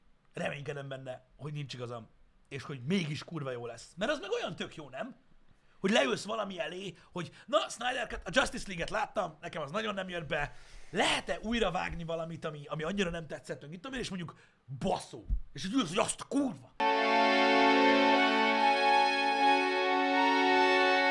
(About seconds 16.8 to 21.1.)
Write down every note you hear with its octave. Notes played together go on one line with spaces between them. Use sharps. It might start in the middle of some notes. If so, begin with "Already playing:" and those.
Already playing: A3 C#4 F#4 A4
F5
C5
F#5
G#5
C#4 F#4 A4 G#5
A#5
A5